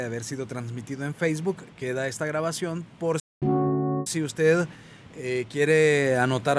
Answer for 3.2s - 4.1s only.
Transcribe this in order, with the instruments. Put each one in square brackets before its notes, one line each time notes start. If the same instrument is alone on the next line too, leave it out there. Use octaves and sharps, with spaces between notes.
[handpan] D3 A3 C#4 F#4